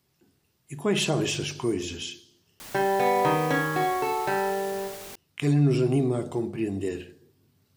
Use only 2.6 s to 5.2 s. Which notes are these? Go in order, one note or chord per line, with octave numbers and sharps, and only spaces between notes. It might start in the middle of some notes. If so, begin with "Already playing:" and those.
G3
B3
D#3
C#4
F#4
A4
G3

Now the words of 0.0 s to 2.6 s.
E quais são essas coisas